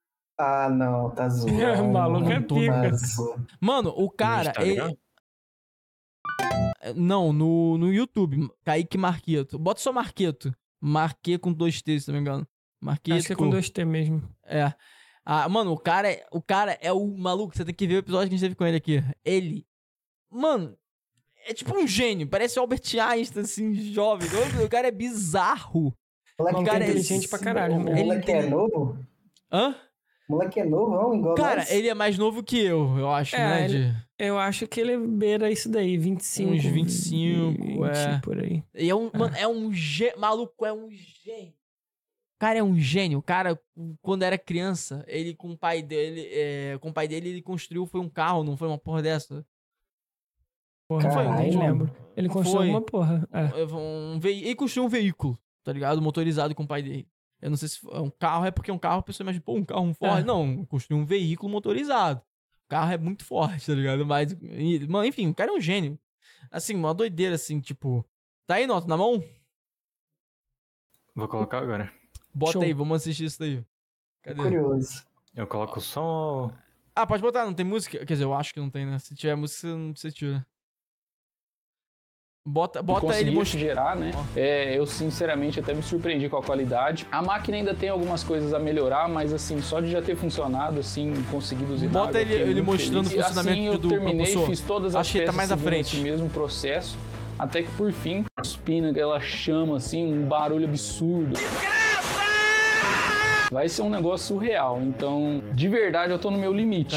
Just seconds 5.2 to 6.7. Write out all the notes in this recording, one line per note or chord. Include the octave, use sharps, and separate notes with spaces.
D6 F#6
F4 G4 G6
E2 A#2 F#3 E5